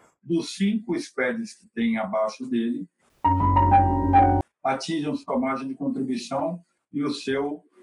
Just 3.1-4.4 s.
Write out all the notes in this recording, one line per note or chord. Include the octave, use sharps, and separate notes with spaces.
F#2 A#5
F#1 B5
F#3 A#5
F#3 G5
F#2
F#2
G5
F#3 F#5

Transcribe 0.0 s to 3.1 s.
dos cinco squads que tem abaixo dele